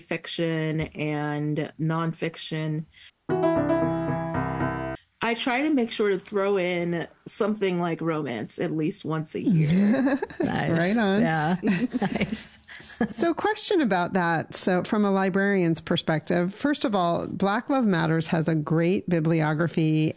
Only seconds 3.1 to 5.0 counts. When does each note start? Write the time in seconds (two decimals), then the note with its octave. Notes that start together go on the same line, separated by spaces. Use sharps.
3.29 E3 F#4
3.43 E4
3.56 C2 D4
3.69 E4
3.82 E3
4.08 E3
4.34 C2
4.60 C2